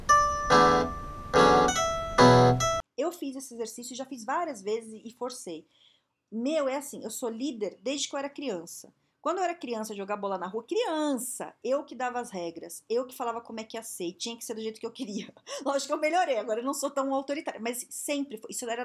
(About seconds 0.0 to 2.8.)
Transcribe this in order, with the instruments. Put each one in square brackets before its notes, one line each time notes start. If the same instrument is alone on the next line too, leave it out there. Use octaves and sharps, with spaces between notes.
[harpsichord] D5
E2 D3 A3 E4
E2 D3 F#3 C#4
F#5
E5
E2 B2 F#3 B3 E4
E5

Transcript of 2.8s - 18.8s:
Eu fiz esse exercício, já fiz várias vezes e forcei. Meu, é assim, eu sou líder desde que eu era criança. Quando eu era criança, jogar bola na rua, criança, eu que dava as regras, eu que falava como é que ia ser, tinha que ser do jeito que eu queria. Lógico que eu melhorei, agora eu não sou tão autoritária, mas sempre foi, isso era